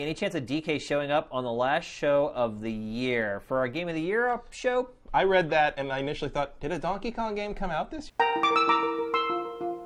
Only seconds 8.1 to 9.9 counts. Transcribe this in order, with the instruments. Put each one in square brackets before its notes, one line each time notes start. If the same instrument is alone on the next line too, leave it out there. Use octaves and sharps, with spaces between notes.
[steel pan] A#4 G5 A#5
E4
D6
A#4
E6
E4 A#5 D6
A#4
A#4
A#4 C6 E6
F4
A#4
F4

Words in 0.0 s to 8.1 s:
Any chance of DK showing up on the last show of the year for our Game of the Year up show? I read that and I initially thought, did a Donkey Kong game come out this